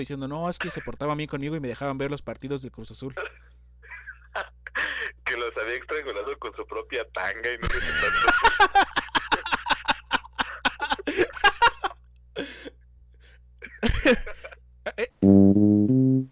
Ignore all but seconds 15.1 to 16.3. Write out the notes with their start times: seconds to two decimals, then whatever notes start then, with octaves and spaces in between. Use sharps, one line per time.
15.22 G2
15.55 G#2
15.88 C3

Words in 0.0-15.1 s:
diciendo, "No, es que se portaba bien conmigo y me dejaban ver los partidos del Cruz Azul." Que los había estrangulado con su propia tanga y no sé e-,